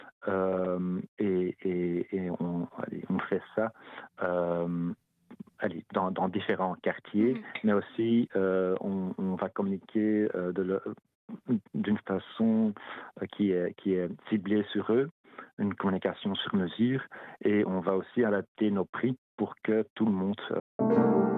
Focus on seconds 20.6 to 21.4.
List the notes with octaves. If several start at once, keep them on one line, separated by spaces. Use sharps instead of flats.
C2 A3
A#3
C2
A#3
G3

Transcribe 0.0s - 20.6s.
euh, et, on, fait ça euh, dans, différents quartiers, mm-hmm. mais aussi on, va communiquer d'une façon qui est, qui est ciblée sur eux, une communication sur mesure, et on va aussi adapter nos prix pour que tout le monde